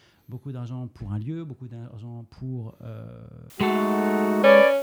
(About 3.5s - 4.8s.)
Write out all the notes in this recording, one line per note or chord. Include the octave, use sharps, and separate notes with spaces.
G#3 A3 D#4 F#4 A4
C#4 B4 C#5 D5